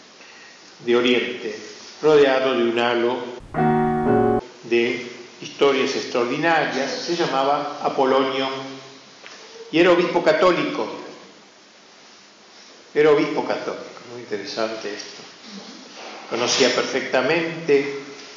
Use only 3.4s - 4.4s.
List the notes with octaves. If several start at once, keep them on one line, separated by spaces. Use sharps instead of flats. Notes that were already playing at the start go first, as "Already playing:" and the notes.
D#3 A#3 F#4
A#2 G#3 C#4 F#4